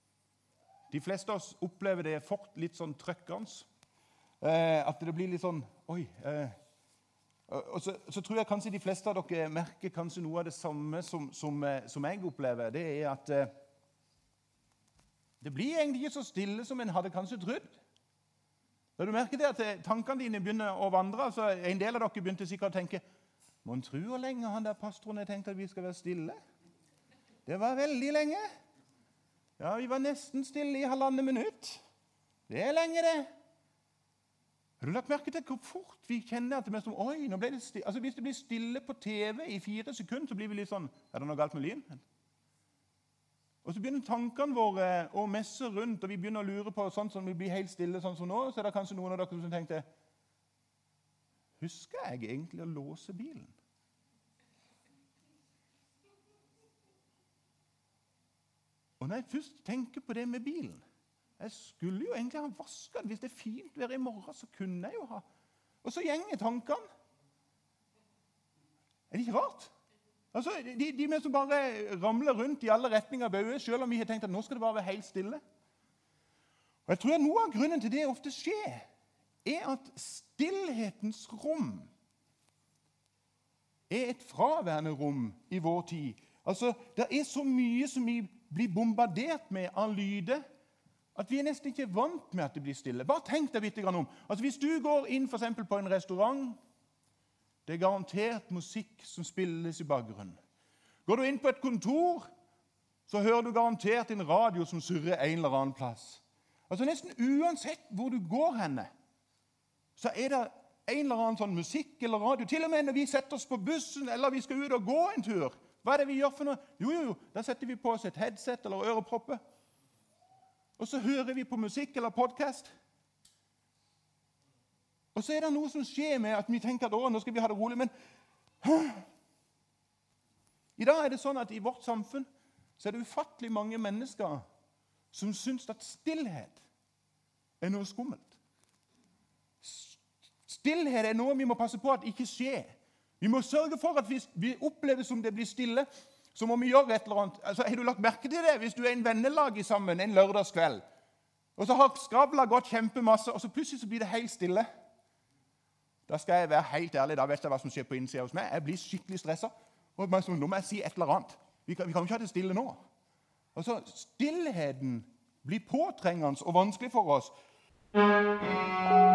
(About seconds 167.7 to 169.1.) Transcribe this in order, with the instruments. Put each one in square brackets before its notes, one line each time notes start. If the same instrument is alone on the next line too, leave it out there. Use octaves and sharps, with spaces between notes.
[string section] G#3
F#3
[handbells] G#4 F#5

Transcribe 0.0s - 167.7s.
De fleste av oss opplever det fort litt sånn trøkkende. Eh, at det blir litt sånn Oi. Eh, og så, så, tror jeg kanskje de fleste av dere merker kanskje noe av det samme som, som, eh, som jeg opplever. Det er at eh, det blir egentlig ikke så stille som en hadde kanskje trodd. Da du merker det at eh, tankene dine begynner å vandre, så En del av dere begynte sikkert å tenke Mon tru hvor lenge han der pastoren har tenkt at vi skal være stille? Det var veldig lenge. Ja, vi var nesten stille i halvannet minutt. Det er lenge, det. Har du lagt merke til hvor fort vi kjenner at det er som, Oi, nå ble det stille. Altså, Hvis det blir stille på TV i fire sekunder, så blir vi litt sånn Er det noe galt med lyden? Og Så begynner tankene våre å messe rundt, og vi begynner å lure på sånn som vi blir helt stille sånn som nå. Så er det kanskje noen av dere som tenkte Husker jeg egentlig å låse bilen? Og når jeg først tenker på det med bilen Jeg skulle jo egentlig ha vaska den. Hvis det er fint vær i morgen, så kunne jeg jo ha Og så gjenger tankene. Er det ikke rart? Altså, de, de med som bare ramler rundt i alle retninger bauer, selv om vi har tenkt at nå skal det bare være helt stille. Og jeg tror at Noe av grunnen til det ofte skjer, er at stillhetens rom er et fraværende rom i vår tid. Altså, Det er så mye som vi blir bombardert med av lyder at vi er nesten ikke vant med at det blir stille. Bare tenk deg litt om. Altså, Hvis du går inn for på en restaurant det er garantert musikk som spilles i bakgrunnen. Går du inn på et kontor, så hører du garantert en radio som surrer en eller annen plass. Altså Nesten uansett hvor du går henne, så er det en eller annen sånn musikk eller radio. Til og med når vi setter oss på bussen eller vi skal ut og gå en tur. Hva er det vi gjør for noe? Jo, jo, jo, Da setter vi på oss et headset eller ørepropper. Og så hører vi på musikk eller podkast. Og så er det noe som skjer med at vi tenker at nå skal vi ha det rolig. Men i dag er det sånn at i vårt samfunn så er det ufattelig mange mennesker som syns at stillhet er noe skummelt. Stillhet er noe vi må passe på at ikke skjer. Vi må sørge for at hvis vi opplever som det blir stille, så må vi gjøre et eller annet. Altså, har du lagt merke til det hvis du er en vennelag sammen en lørdagskveld, og så har skravla gått kjempemasse, og så plutselig så blir det helt stille? Da skal jeg være helt ærlig, da vet jeg hva som skjer på innsida hos meg. Jeg blir skikkelig stressa. Nå må jeg si et eller annet. Vi kan, vi kan ikke ha det stille nå. Altså, Stillheten blir påtrengende og vanskelig for oss.